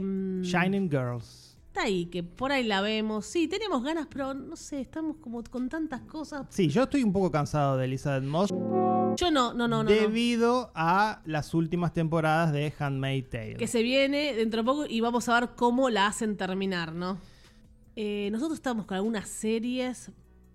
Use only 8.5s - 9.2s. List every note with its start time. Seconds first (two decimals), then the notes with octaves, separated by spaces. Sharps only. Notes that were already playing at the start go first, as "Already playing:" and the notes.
Already playing: A2 F#3 C4
8.71 F#4